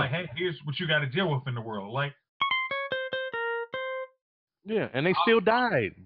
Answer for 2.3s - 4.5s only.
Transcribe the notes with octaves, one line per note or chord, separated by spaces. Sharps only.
C#6
C6
C#5
C5
C5
A#4
C5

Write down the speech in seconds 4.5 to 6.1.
Yeah, and they still died.